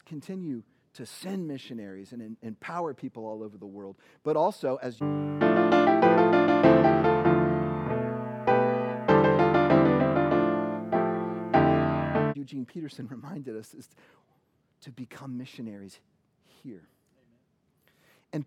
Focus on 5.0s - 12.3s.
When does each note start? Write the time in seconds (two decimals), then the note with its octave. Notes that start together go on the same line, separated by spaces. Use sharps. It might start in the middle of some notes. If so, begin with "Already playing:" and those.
Already playing: G2 D3 G3
5.41 A2 F3 A3 D4 F4
5.56 D4 F4
5.72 D4 F4
5.87 E4 G4
6.02 A2 F3 A3 G4 B4
6.17 F4 A4
6.33 D4 F4
6.48 D4 F4
6.63 E2 D3 F3 A3 C4 E4
6.84 E4 G4
7.04 F4 A4
7.24 E2 D3 F3 A3 F4 A4
7.86 B2 A3
8.47 B2 A3 G4 B4
9.08 E2 D3 G3 A4 C5
9.24 A4 C5
9.39 F4 A4
9.54 D4 F4
9.70 E2 D3 G3 C4 E4
9.85 B3 D4
10.00 C4 E4
10.16 D4 F4
10.31 A2 F3 A3 D4 F4
10.92 A2 F3 A3 E4 G4
11.54 F2 D3 A3 E4 G4
12.15 D3 A3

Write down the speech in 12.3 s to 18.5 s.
Eugene Peterson reminded us, is to become missionaries here. And